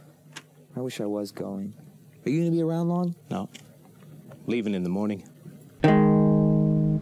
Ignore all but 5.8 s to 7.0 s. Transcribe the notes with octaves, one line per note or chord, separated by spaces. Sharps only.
D#3 G#3